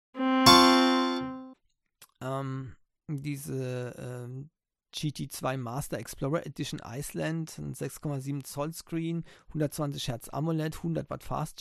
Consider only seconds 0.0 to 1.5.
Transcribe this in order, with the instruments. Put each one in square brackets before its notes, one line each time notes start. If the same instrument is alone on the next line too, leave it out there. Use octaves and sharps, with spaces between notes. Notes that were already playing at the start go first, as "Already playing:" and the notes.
[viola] C4
[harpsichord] F4 A5 C#6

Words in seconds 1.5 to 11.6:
Ähm, diese ähm, GT2 Master Explorer Edition Iceland, ein 6,7 Zoll Screen, 120 Hertz AMOLED, 100 Watt Fast